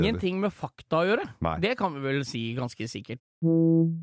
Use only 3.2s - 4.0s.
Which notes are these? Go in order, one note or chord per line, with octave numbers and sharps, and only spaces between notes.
E3